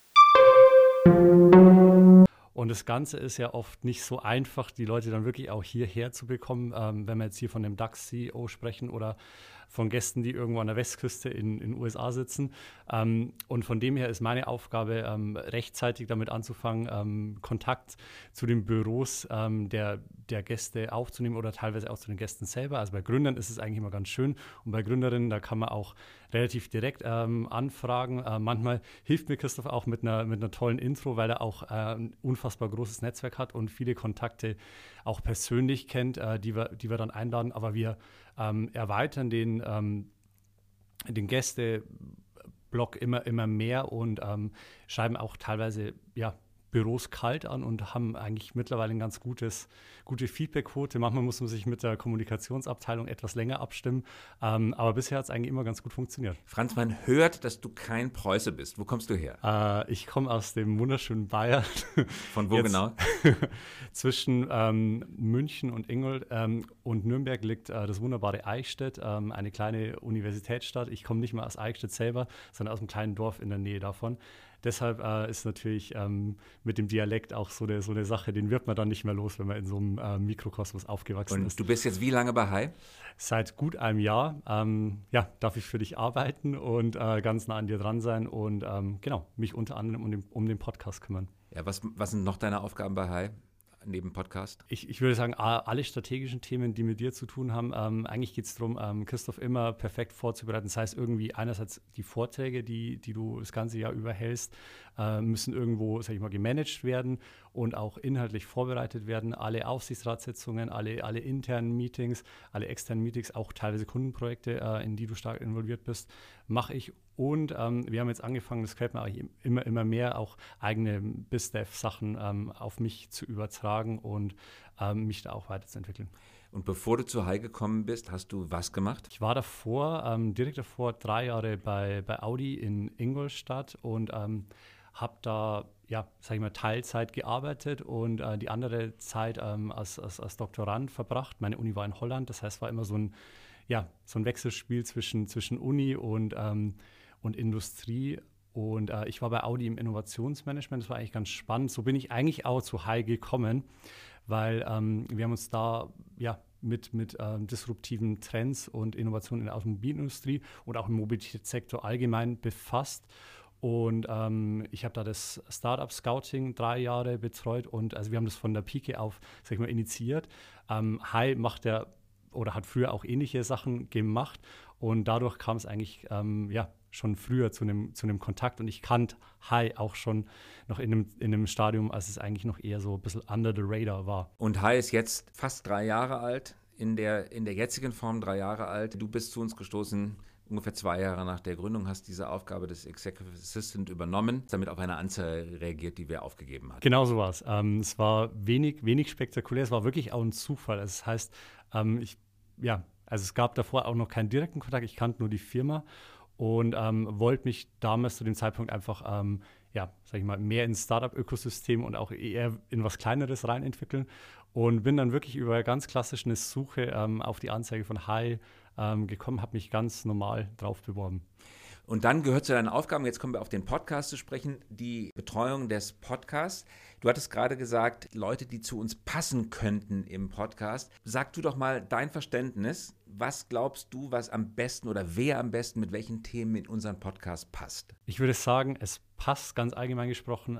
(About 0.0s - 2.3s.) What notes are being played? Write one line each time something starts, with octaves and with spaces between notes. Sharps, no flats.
D6
C5
F3
F#3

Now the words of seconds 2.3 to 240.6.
Und das Ganze ist ja oft nicht so einfach, die Leute dann wirklich auch hierher zu bekommen, ähm, wenn wir jetzt hier von dem DAX-CEO sprechen oder von Gästen, die irgendwo an der Westküste in den USA sitzen. Ähm, und von dem her ist meine Aufgabe, ähm, rechtzeitig damit anzufangen, ähm, Kontakt zu den Büros ähm, der, der Gäste aufzunehmen oder teilweise auch zu den Gästen selber. Also bei Gründern ist es eigentlich immer ganz schön und bei Gründerinnen, da kann man auch relativ direkt ähm, anfragen. Äh, manchmal hilft mir Christoph auch mit einer, mit einer tollen Intro, weil er auch äh, ein unfassbar großes Netzwerk hat und viele Kontakte auch persönlich kennt, äh, die, wir, die wir dann einladen. Aber wir ähm, erweitern den, ähm, den Gästeblock immer, immer mehr und ähm, schreiben auch teilweise ja, Büros kalt an und haben eigentlich mittlerweile ein ganz gutes, gute Feedbackquote. Manchmal muss man sich mit der Kommunikationsabteilung etwas länger abstimmen, ähm, aber bisher hat es eigentlich immer ganz gut funktioniert. Franz, man hört, dass du kein Preuße bist. Wo kommst du her? Äh, ich komme aus dem wunderschönen Bayern. Von wo Jetzt, genau? zwischen ähm, München und Ingolstadt ähm, und Nürnberg liegt äh, das wunderbare Eichstätt, ähm, eine kleine Universitätsstadt. Ich komme nicht mal aus Eichstätt selber, sondern aus einem kleinen Dorf in der Nähe davon. Deshalb äh, ist natürlich ähm, mit dem Dialekt auch so eine, so eine Sache, den wird man dann nicht mehr los, wenn man in so einem äh, Mikrokosmos aufgewachsen Und ist. Du bist jetzt wie lange bei Hai? Seit gut einem Jahr. Ähm, ja, darf ich für dich arbeiten und äh, ganz nah an dir dran sein und ähm, genau, mich unter anderem um den, um den Podcast kümmern. Ja, was, was sind noch deine Aufgaben bei Hai? Neben Podcast? Ich, ich würde sagen, alle strategischen Themen, die mit dir zu tun haben, ähm, eigentlich geht es darum, ähm, Christoph immer perfekt vorzubereiten. Das heißt, irgendwie einerseits die Vorträge, die, die du das ganze Jahr über hältst, äh, müssen irgendwo, sag ich mal, gemanagt werden und auch inhaltlich vorbereitet werden. Alle Aufsichtsratssitzungen, alle, alle internen Meetings, alle externen Meetings, auch teilweise Kundenprojekte, äh, in die du stark involviert bist, mache ich und ähm, wir haben jetzt angefangen, das gefällt mir immer, immer mehr, auch eigene BizDev-Sachen ähm, auf mich zu übertragen und ähm, mich da auch weiterzuentwickeln. Und bevor du zu High gekommen bist, hast du was gemacht? Ich war davor, ähm, direkt davor, drei Jahre bei, bei Audi in Ingolstadt und ähm, habe da, ja, sag ich mal, Teilzeit gearbeitet und äh, die andere Zeit ähm, als, als, als Doktorand verbracht. Meine Uni war in Holland, das heißt, war immer so ein, ja, so ein Wechselspiel zwischen, zwischen Uni und ähm, und Industrie. Und äh, ich war bei Audi im Innovationsmanagement. Das war eigentlich ganz spannend. So bin ich eigentlich auch zu High gekommen, weil ähm, wir haben uns da ja mit, mit ähm, disruptiven Trends und Innovationen in der Automobilindustrie und auch im Mobilitätssektor allgemein befasst. Und ähm, ich habe da das Startup Scouting drei Jahre betreut und also wir haben das von der Pike auf, sag ich mal, initiiert. Ähm, Hi macht der oder hat früher auch ähnliche Sachen gemacht und dadurch kam es eigentlich ähm, ja schon früher zu einem, zu einem Kontakt und ich kannte Hai auch schon noch in einem, in einem Stadium, als es eigentlich noch eher so ein bisschen under the radar war. Und Hai ist jetzt fast drei Jahre alt, in der, in der jetzigen Form drei Jahre alt. Du bist zu uns gestoßen, ungefähr zwei Jahre nach der Gründung, hast diese Aufgabe des Executive Assistant übernommen, damit auf eine Anzahl reagiert, die wir aufgegeben hatten. Genau so war es. Ähm, es war wenig, wenig spektakulär, es war wirklich auch ein Zufall. Das heißt, ähm, ich, ja, also es gab davor auch noch keinen direkten Kontakt, ich kannte nur die Firma und ähm, wollte mich damals zu dem Zeitpunkt einfach, ähm, ja, sag ich mal, mehr ins Startup-Ökosystem und auch eher in was Kleineres rein entwickeln und bin dann wirklich über ganz klassisch eine Suche ähm, auf die Anzeige von Hi ähm, gekommen, habe mich ganz normal drauf beworben. Und dann gehört zu deinen Aufgaben, jetzt kommen wir auf den Podcast zu sprechen, die Betreuung des Podcasts. Du hattest gerade gesagt, Leute, die zu uns passen könnten im Podcast. Sag du doch mal dein Verständnis. Was glaubst du, was am besten oder wer am besten mit welchen Themen in unseren Podcast passt? Ich würde sagen, es passt ganz allgemein gesprochen.